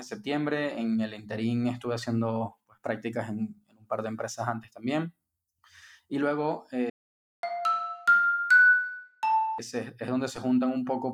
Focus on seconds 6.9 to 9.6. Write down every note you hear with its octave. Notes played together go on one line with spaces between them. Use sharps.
F5
E6
F6
F#6
A5